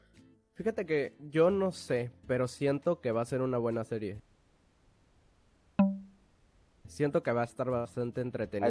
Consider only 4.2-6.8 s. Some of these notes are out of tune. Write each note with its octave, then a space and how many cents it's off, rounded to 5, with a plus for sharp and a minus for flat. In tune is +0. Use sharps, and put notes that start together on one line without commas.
G3 -10